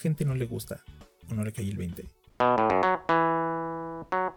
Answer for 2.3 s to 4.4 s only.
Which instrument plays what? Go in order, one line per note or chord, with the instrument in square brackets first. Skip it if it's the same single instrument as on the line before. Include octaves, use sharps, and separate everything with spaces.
[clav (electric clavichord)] B2
A2
F#2
F#3
E3
F#3